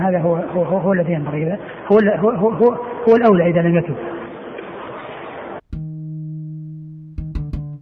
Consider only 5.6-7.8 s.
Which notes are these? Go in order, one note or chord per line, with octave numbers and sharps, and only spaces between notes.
D#3
D#3
D3
D3